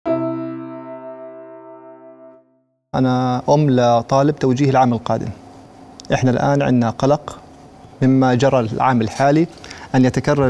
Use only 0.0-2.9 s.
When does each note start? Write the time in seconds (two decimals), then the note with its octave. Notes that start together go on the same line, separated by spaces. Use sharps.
0.06 C3 E4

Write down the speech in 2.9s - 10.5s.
أنا أم لطالب توجيه العام القادم. إحنا الآن عندنا قلق مما جرى العام الحالي أن يتكرر